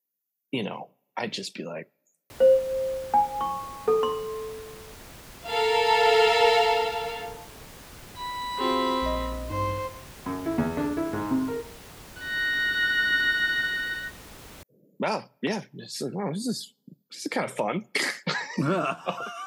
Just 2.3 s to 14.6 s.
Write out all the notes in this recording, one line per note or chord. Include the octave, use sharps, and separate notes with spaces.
C5
G#5
C#6
A4
C6
A4 A#4 F5
B5
C4 F4 F#4 G#4
A#1 D#5
A1 G2 D#4 C5
F#2
E4
E2
D4
E4
G#2
C3
A#4
F#6 A#6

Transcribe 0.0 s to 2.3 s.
you know i'd just be like